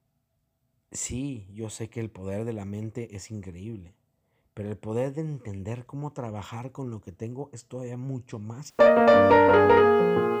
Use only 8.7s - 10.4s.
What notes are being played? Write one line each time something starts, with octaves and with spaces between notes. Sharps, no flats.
A#3 D5
D#5
A#3
D5
G2
D4 A#4
G2 A#4
G#4
A#3 A#4
G#4
A#3
F3
A#2